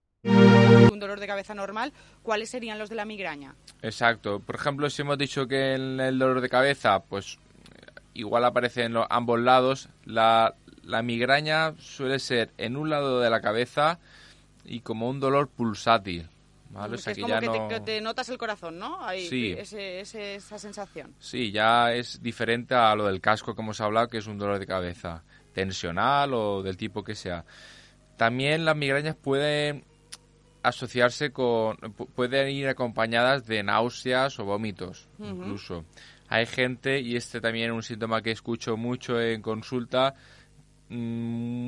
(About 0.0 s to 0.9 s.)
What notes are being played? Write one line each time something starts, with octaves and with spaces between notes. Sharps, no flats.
A#2 G3 A#4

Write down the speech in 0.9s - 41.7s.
un dolor de cabeza normal, cuáles serían los de la migraña. Exacto. Por ejemplo, si hemos dicho que en el dolor de cabeza, pues igual aparece en lo- ambos lados, la, la migraña suele ser en un lado de la cabeza y como un dolor pulsátil. ¿vale? O sea, es que como ya que, te, no- que te notas el corazón, ¿no? Ahí, Sí. ese- ese- esa sensación. Sí, ya es diferente a lo del casco que hemos hablado, que es un dolor de cabeza tensional o del tipo que sea. También las migrañas pueden asociarse con, pu- pueden ir acompañadas de náuseas o vómitos, incluso. Hay gente, y este también es un síntoma que escucho mucho en consulta, mm,